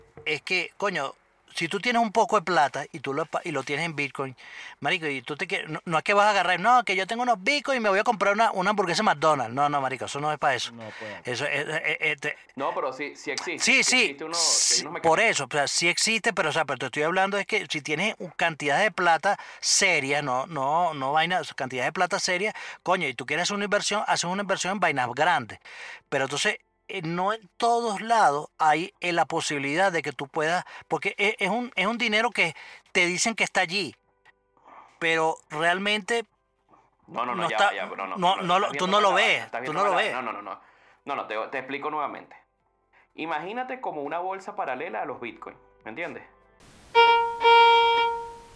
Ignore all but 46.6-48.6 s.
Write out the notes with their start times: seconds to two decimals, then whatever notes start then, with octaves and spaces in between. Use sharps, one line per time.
46.95 A#4
47.42 A#4